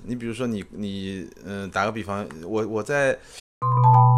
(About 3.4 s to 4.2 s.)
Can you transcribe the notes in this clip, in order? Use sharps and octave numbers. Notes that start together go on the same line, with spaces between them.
B2 C6
B5
B2
A5
B2 G5 B5